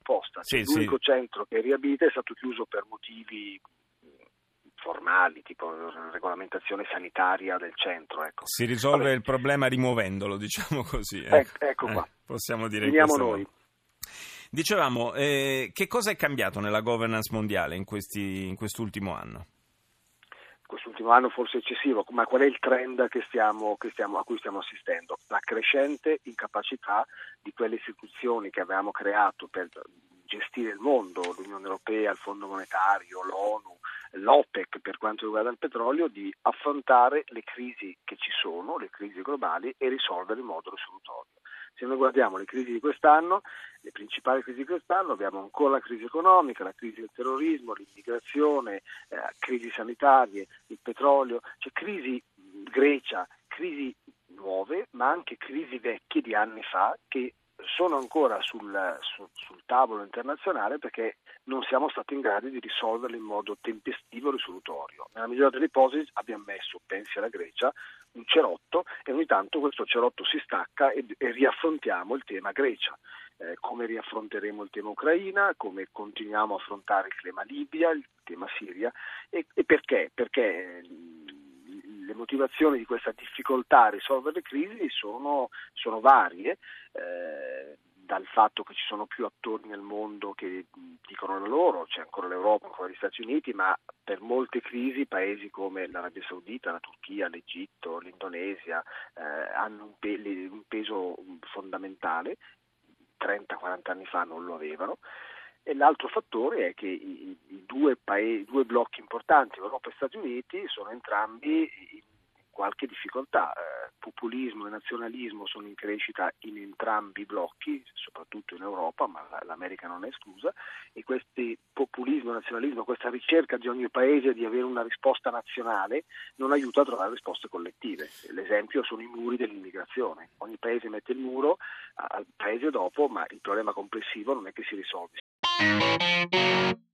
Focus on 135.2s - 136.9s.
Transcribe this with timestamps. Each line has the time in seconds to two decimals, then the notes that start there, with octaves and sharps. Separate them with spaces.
135.44 F5 C6
135.59 G#2
135.80 E3 C#4
136.00 F3
136.33 F#3 A#3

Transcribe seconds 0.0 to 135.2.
opposta. Cioè, sì, l'unico sì. centro che riabilita è stato chiuso per motivi formali, tipo regolamentazione sanitaria del centro. Ecco. Si risolve Vabbè. il problema rimuovendolo, diciamo così. Eh. Ecco, ecco qua. Eh, possiamo dire Finiamo noi. Modo. Dicevamo, eh, che cosa è cambiato nella governance mondiale in, questi, in quest'ultimo anno? quest'ultimo anno forse eccessivo, ma qual è il trend che stiamo, che stiamo, a cui stiamo assistendo? La crescente incapacità di quelle istituzioni che avevamo creato per gestire il mondo, l'Unione Europea, il Fondo Monetario, l'ONU, l'OPEC per quanto riguarda il petrolio, di affrontare le crisi che ci sono, le crisi globali e risolvere in modo risolutorio. Se noi guardiamo le crisi di quest'anno, le principali crisi di quest'anno, abbiamo ancora la crisi economica, la crisi del terrorismo, l'immigrazione, eh, crisi sanitarie, il petrolio, cioè crisi Grecia, crisi nuove, ma anche crisi vecchie di anni fa che sono ancora sul, sul, sul, tavolo internazionale perché non siamo stati in grado di risolverle in modo tempestivo e risolutorio. Nella migliore delle ipotesi abbiamo messo, pensi alla Grecia, un cerotto e ogni tanto questo cerotto si stacca e, e riaffrontiamo il tema Grecia. Eh, come riaffronteremo il tema Ucraina, come continuiamo a affrontare il tema Libia, il tema Siria e, e perché? Perché le motivazioni di questa difficoltà a risolvere le crisi sono, sono varie. Eh, dal fatto che ci sono più attori nel mondo che dicono la loro, c'è ancora l'Europa, ancora gli Stati Uniti, ma per molte crisi paesi come l'Arabia Saudita, la Turchia, l'Egitto, l'Indonesia eh, hanno un, pe- un peso fondamentale 30-40 anni fa non lo avevano. E l'altro fattore è che i, i due, paesi, due blocchi importanti, Europa e Stati Uniti, sono entrambi qualche difficoltà. Populismo e nazionalismo sono in crescita in entrambi i blocchi, soprattutto in Europa, ma l'America non è esclusa, e questi populismo e nazionalismo, questa ricerca di ogni paese di avere una risposta nazionale non aiuta a trovare risposte collettive. L'esempio sono i muri dell'immigrazione. Ogni paese mette il muro al paese dopo, ma il problema complessivo non è che si risolve,